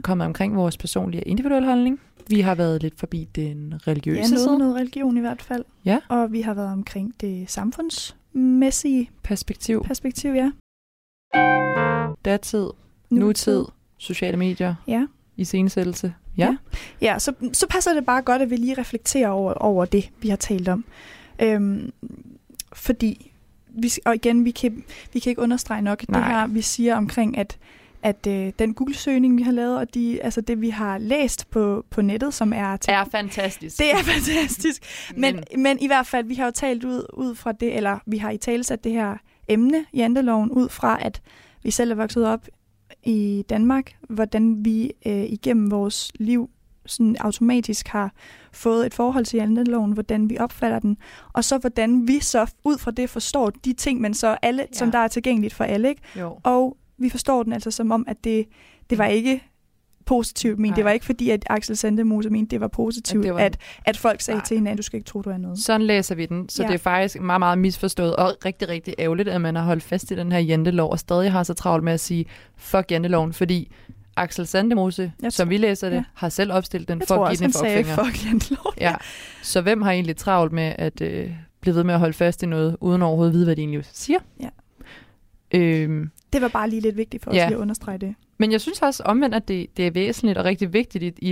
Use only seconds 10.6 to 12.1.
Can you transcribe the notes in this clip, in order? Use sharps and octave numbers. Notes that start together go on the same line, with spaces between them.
C#2 D#4 C5 F#5 G5
D#2 A#3 A4 B4